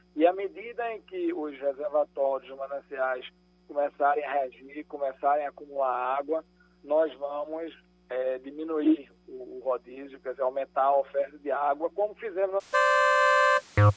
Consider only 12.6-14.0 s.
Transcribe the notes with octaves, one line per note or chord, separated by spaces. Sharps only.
C5 D5
G#2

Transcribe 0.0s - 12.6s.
e à medida em que os reservatórios mananciais começarem a reagir, começarem a acumular água, nós vamos é, diminuir o, o rodízio, quer dizer, aumentar a oferta de água, como fizemos no